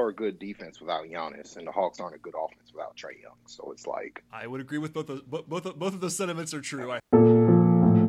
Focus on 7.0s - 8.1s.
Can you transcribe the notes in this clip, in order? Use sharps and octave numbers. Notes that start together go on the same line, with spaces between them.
A#2 A4
F3
A2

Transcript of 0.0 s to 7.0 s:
are a good defense without Giannis, and the Hawks aren't a good offense without Trae Young. So it's like, I would agree with both those both both, both of those sentiments are true. I